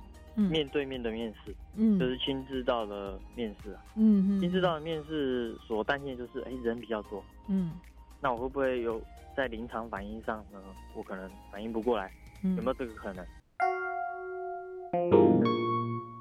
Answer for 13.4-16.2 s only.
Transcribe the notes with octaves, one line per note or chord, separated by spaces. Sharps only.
F#4 F5
F3
G2 B2 E3 F3 G#3 A#3
A#2 C#6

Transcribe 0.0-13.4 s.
面对面的面试，嗯，就是亲自到的面试啊，嗯，亲自到的面试所担心的就是，哎，人比较多，嗯，那我会不会有在临场反应上呢？我可能反应不过来，有没有这个可能？